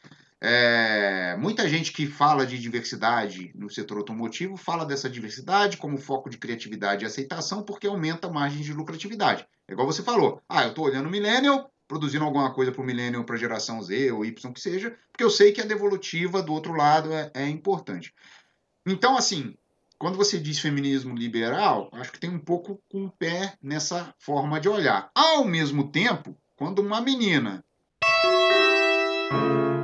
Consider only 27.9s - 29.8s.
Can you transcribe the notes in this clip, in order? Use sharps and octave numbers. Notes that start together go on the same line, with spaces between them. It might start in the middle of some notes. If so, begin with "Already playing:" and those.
E5 C#6
F#4
E4 G4 E6 G6 A#6
C#3 A3 F4 C#6